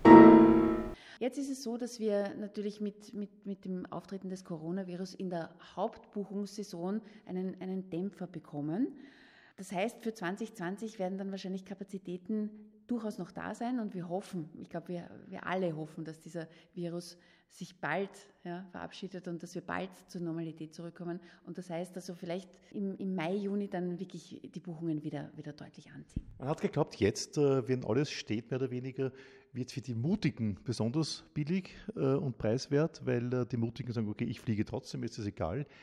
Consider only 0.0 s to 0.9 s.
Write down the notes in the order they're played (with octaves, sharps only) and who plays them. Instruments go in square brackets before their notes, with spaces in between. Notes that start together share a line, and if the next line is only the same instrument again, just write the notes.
[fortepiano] G#1 A2 A#3 E4 A4 A#5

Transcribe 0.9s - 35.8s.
Jetzt ist es so, dass wir natürlich mit, mit, mit dem Auftreten des Coronavirus in der Hauptbuchungssaison einen, einen Dämpfer bekommen. Das heißt, für 2020 werden dann wahrscheinlich Kapazitäten durchaus noch da sein und wir hoffen, ich glaube, wir, wir alle hoffen, dass dieser Virus sich bald ja, verabschiedet und dass wir bald zur Normalität zurückkommen. Und das heißt also vielleicht im, im Mai, Juni dann wirklich die Buchungen wieder, wieder deutlich anziehen. Man hat geglaubt, jetzt, äh, wenn alles steht, mehr oder weniger, wird für die Mutigen besonders billig äh, und preiswert, weil äh, die Mutigen sagen, okay, ich fliege trotzdem, ist das egal.